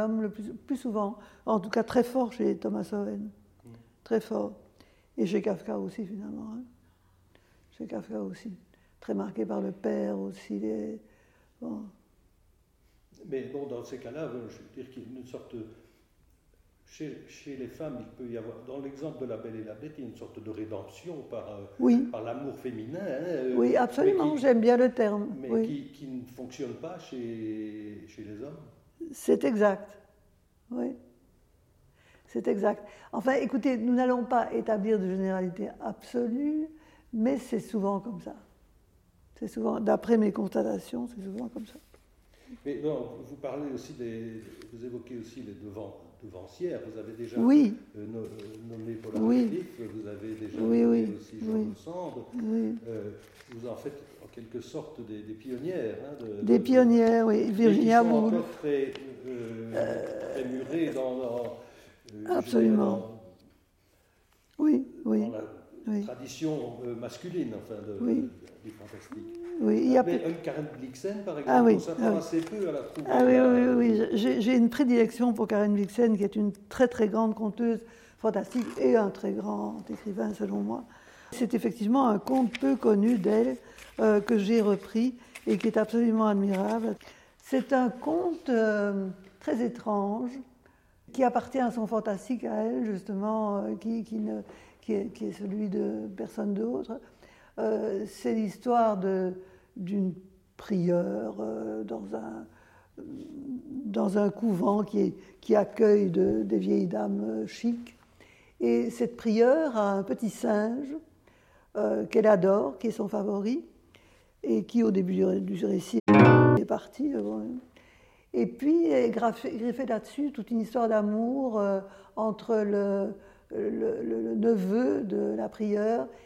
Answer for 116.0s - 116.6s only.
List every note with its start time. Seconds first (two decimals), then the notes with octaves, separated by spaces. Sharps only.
116.08 G#2
116.14 C#3
116.19 B2
116.25 D4